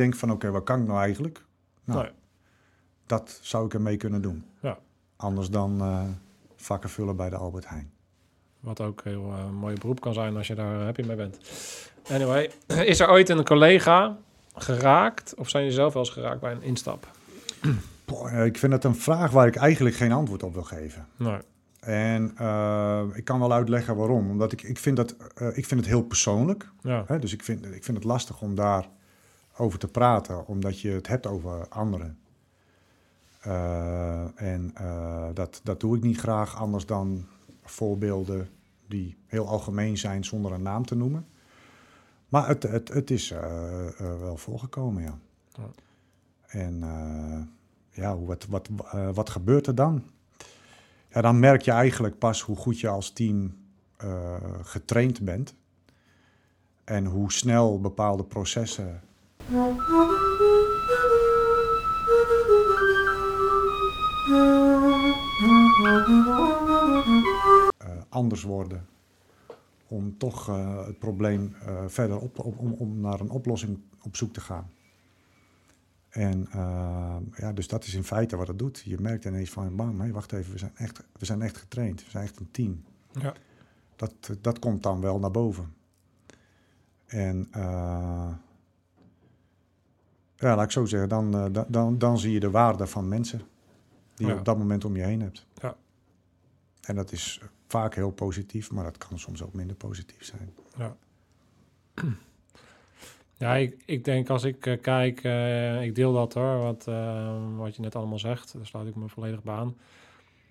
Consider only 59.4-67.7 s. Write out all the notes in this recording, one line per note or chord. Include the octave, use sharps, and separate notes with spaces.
B3
E6
E4
D#6
G4 E6
G#4 E6
E6
B4
E6
A#4
A#4
A#4
G#4 E6
G4
G6
G4
E6
E6
D#6
C#4
C#6
G#3
A#3
G#3
G6
E6
A#3 D#6
E6
B3
E6
E4 D#6
D#4
D#4 D#6
C#4
C#6
A#3
G4 B5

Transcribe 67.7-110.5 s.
anders worden. Om toch eh, het probleem eh, verder op, op- om, om naar een oplossing op zoek te gaan. En eh, ja, dus dat is in feite wat het doet. Je merkt ineens van, bam, wacht even, we zijn, echt, we zijn echt getraind. We zijn echt een team. Ja. Dat, dat komt dan wel naar boven. En ja, laat ik zo zeggen, dan, dan, dan, zie je de waarde van mensen die je op dat moment om je heen hebt. Ja. En dat is vaak heel positief, maar dat kan soms ook minder positief zijn. Ja. Ja, ik, ik denk als ik eh, kijk, eh, ik deel dat hoor, wat, eh, wat je net allemaal zegt. Daar sluit ik me volledig bij aan.